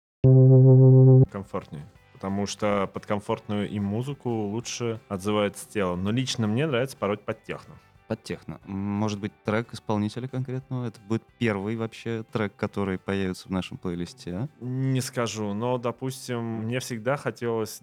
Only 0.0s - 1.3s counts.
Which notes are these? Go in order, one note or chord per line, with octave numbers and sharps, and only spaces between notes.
C3